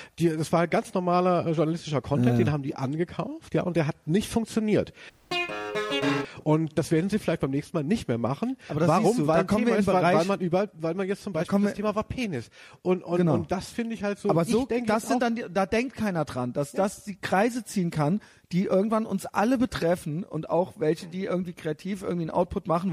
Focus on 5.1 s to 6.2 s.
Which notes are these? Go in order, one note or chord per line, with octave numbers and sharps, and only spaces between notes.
F4
G#2
G#3
C#4
C3